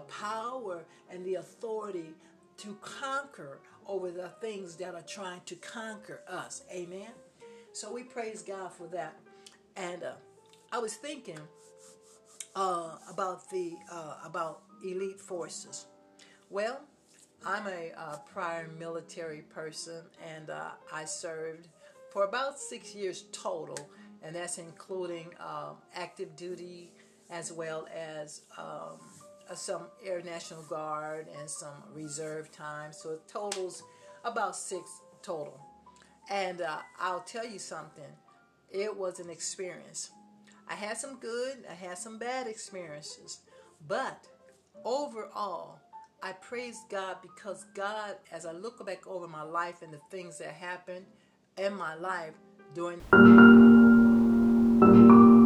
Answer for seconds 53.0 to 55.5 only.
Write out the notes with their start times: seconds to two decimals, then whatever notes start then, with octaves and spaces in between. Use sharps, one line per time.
53.13 A#2 G3 F6
53.25 E6
53.38 F6
54.82 A#2 G3 E6
55.10 D6